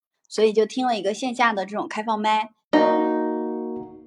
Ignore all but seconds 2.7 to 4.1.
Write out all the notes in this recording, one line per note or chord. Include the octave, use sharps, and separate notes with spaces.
A#3 D#4 F#4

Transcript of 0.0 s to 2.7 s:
所以就听了一个线下的这种开放麦，